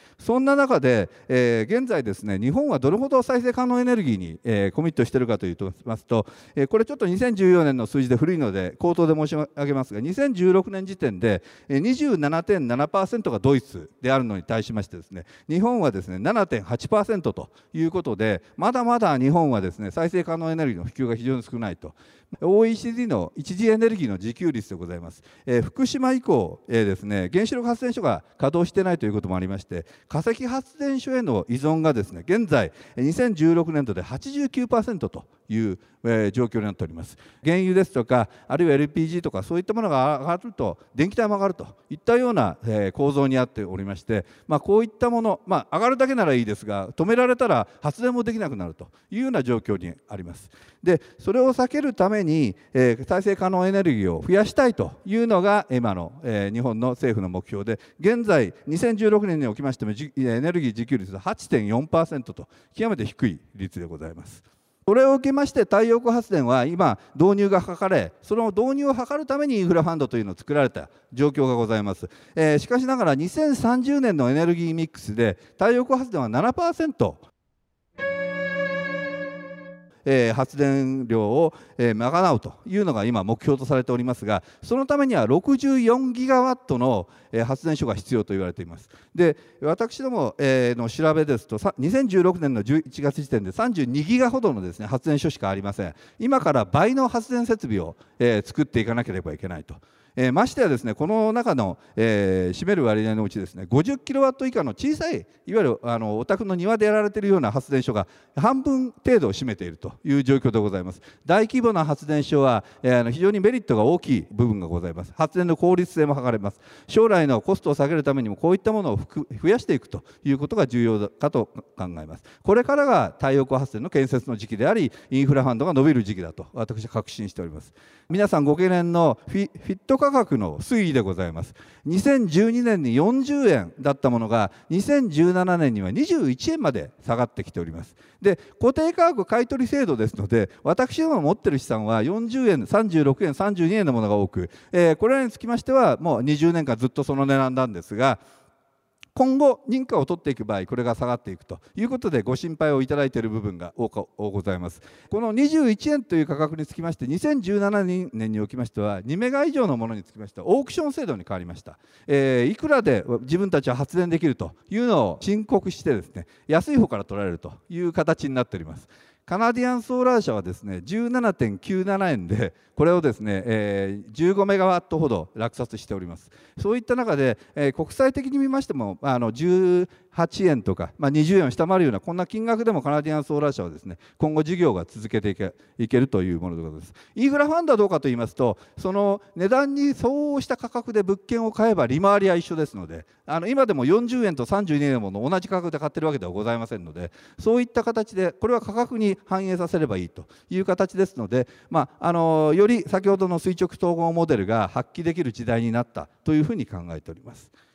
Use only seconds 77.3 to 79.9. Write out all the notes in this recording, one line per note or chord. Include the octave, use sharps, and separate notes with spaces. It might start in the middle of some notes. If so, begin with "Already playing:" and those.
F3 D4 C#5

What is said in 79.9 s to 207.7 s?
えー、発電量を、えー、賄うというのが今目標とされておりますがそのためには64ギガワットの、えー、発電所が必要と言われています。で私ども、えー、の調べですと2016年の11月時点で32ギガほどのですね発電所しかありません。今から倍の発電設備を、えー、作っていかなければいけないと。えー、ましてやですねこの中の、えー、占める割合のうちですね50キロワット以下の小さいいわゆるあのお宅の庭でやられているような発電所が半分程度を占めているという状況でございます。大規模な発電所は、えー、非常にメリットが大きい部分がございます。発電の効率性も図れます。将来のコストを下げるためにもこういったものを増やしていくということが重要かと考えます。これからが太陽光発電の建設の時期でありインフラファンドが伸びる時期だと私は確信しております。皆さんご懸念のフィット価格の推移でございます。2012年に40円だったものが2017年には21円まで下がってきております。で固定価格買取制度ですので私ども持ってる資産は40円36円32円のものが多く、えー、これらにつきましてはもう20年間ずっとその値段なんですが 今後認可を取っていく場合これが下がっていくということでご心配をいただいている部分が多くございます。この21円という価格につきまして2017年におきましては2メガ以上のものにつきましてはオークション制度に変わりました、えー、いくらで自分たちは発電できるというのを申告してですね安い方から取られるという形になっております。カナディアンソーラー社はですね17.97円でこれをですね、え、15メガワットほど落札しております。そういった中で、え、国際的に見ましてもあの 8円とか、まあ、20円を下回るようなこんな金額でもカナディアンソーラー社はですね今後事業が続けていけいけるというものでございますインフラファンドはどうかと言いますとその値段に相応した価格で物件を買えば利回りは一緒ですのであの今でも40円と32円もの同じ価格で買ってるわけではございませんのでそういった形でこれは価格に反映させればいいという形ですので、まあ、あのより先ほどの垂直統合モデルが発揮できる時代になったというふうに考えております。